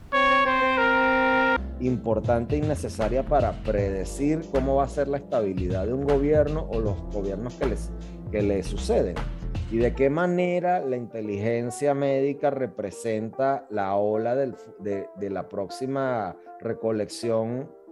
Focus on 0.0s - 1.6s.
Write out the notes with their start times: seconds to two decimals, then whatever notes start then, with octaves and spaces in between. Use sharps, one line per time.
0.13 C4 C#5
0.30 C4
0.45 C4 C5
0.62 C4
0.78 A#4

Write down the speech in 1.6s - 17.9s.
importante y necesaria para predecir cómo va a ser la estabilidad de un gobierno o los gobiernos que, les, que le suceden y de qué manera la inteligencia médica representa la ola de, la próxima recolección